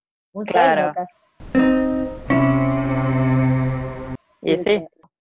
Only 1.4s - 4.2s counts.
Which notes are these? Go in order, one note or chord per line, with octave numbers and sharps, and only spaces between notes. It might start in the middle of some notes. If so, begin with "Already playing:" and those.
C4 D#4
C3 C#4 E4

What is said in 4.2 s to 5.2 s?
Y, sí.